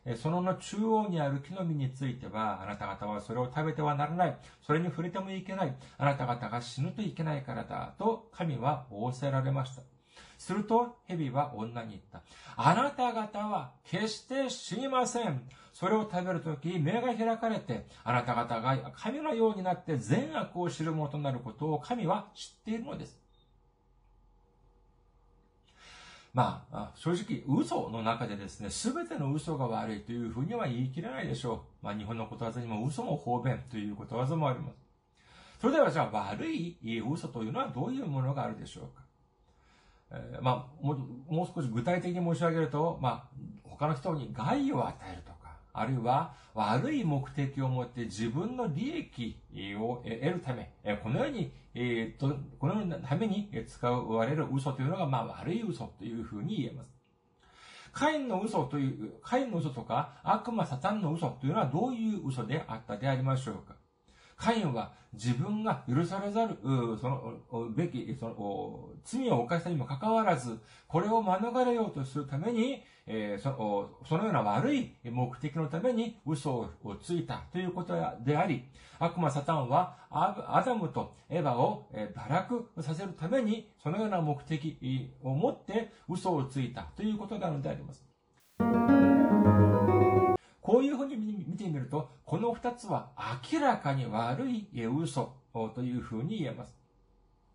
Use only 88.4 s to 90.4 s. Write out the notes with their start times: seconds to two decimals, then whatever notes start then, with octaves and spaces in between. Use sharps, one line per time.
88.60 A#3
88.74 A#3
88.88 C#4
89.02 A#3
89.17 D#4
89.30 G#3
89.45 G#2
89.59 G#2
89.73 B4
89.88 F#4
90.01 F#4
90.16 F#4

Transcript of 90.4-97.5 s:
こういうふうに見てみると、この二つは明らかに悪い嘘というふうに言えます。